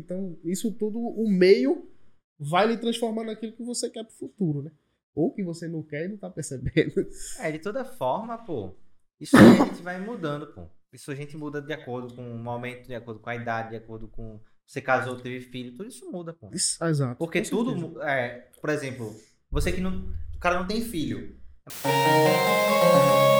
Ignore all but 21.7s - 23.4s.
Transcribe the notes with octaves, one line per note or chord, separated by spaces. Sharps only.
C#3 A#4
D#3
F#3 C5
G#3
G#3 C#5
F3
C#3
G#3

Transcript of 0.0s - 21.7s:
Então, isso tudo, o meio vai lhe transformar naquilo que você quer pro futuro, né? Ou que você não quer e não tá percebendo. É, de toda forma, pô. Isso aí a gente vai mudando, pô. Isso a gente muda de acordo com o momento, de acordo com a idade, de acordo com. Você casou, teve filho, tudo isso muda, pô. Isso, exato. Porque tudo, é, por exemplo, você que não. O cara não tem filho. É